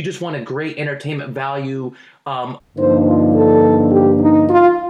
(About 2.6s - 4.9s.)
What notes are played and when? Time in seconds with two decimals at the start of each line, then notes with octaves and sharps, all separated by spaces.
2.77 G2 D3 F3 A#3 D#4 C5
3.06 F4
3.34 A4
3.91 G4
4.19 D#4
4.47 F4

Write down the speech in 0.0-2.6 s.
just want a great entertainment value um,